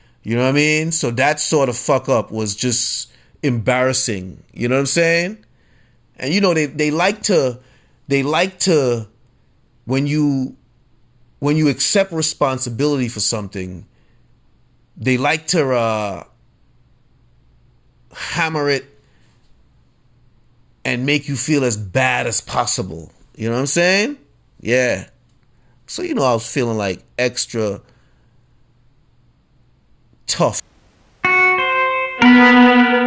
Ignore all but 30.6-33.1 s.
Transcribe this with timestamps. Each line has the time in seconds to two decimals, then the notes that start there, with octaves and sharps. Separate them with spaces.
31.25 F#4
31.58 C5
32.22 B3 A#4 B5